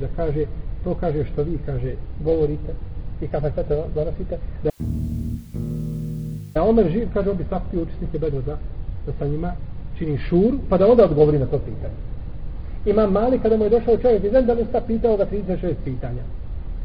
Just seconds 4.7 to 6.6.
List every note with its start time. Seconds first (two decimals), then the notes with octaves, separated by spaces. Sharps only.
4.80 D#1 A1 D#2
5.54 G#1 A#2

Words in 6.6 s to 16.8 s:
je Omer živ, kaže, on bi sakupio učesnike bedra da, da sa njima čini šur, pa da onda odgovori na to pitanje. Imam mali kada mu je došao čovjek iz Endalusa, pitao ga 36 pitanja.